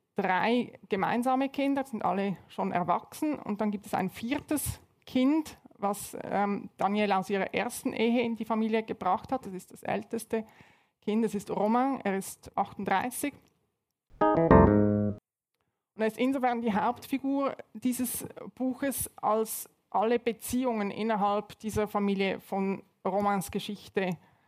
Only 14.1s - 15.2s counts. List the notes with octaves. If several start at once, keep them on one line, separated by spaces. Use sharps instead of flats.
D#4 G#4
E3
C2 F2 A3 C5 D5 A#5
G#2